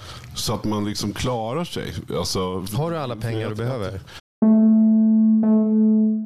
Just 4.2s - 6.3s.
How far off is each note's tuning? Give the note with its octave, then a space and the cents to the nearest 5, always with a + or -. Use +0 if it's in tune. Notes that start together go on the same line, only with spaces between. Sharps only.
A3 -5
A3 -25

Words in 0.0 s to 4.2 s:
så att man liksom klarar sig? Alltså, Har du alla pengar du behöver?